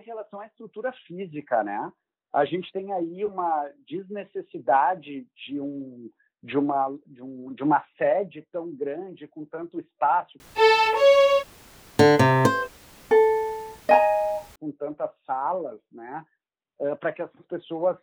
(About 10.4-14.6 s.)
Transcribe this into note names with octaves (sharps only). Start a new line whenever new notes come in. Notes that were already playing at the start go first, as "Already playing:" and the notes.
A4
C#5
D3
C3
C5
A4
D#5 G#5 A#5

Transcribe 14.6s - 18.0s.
com tantas salas, né, uh, para que essas pessoas